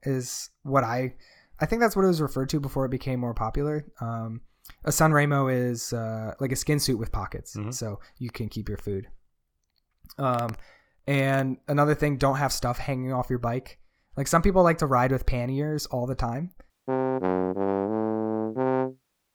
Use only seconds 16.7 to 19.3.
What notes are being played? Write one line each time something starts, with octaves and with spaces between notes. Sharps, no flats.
C3
F#2
G2
A2
C3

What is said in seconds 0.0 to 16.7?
Is what I, I think that's what it was referred to before it became more popular. Um, a Sanremo is uh, like a skin suit with pockets, Mhm. so you can keep your food. Um, and another thing, don't have stuff hanging off your bike. Like some people like to ride with panniers all the time.